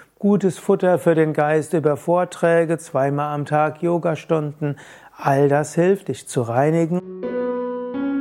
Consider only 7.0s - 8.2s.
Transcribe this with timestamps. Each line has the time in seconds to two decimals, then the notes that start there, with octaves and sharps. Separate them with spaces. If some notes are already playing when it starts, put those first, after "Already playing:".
Already playing: F#3
7.23 B3
7.94 C#4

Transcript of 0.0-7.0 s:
gutes Futter für den Geist über Vorträge, zweimal am Tag Yogastunden. All das hilft, dich zu reinigen